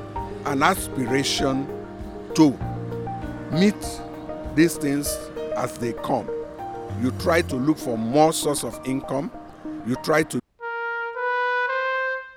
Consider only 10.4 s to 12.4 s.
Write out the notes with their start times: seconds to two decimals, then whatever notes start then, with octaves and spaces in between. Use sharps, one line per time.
10.62 A#4
11.16 B4
11.68 C5